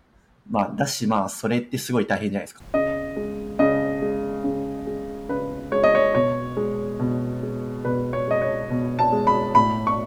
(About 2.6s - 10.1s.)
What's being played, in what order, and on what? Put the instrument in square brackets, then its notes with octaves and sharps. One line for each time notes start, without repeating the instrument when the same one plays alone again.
[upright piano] C#3 D#5
G#3
C#3 D#5
G#3
C#3
G#3
C#3 B4
G#3 C#5
D#5
C#5
B2 C#5
G#3
B2
G#3
B2 B4
C#5
G#3 D#5
C#5
B2
A5
G#3
B5
A2 B5
C#6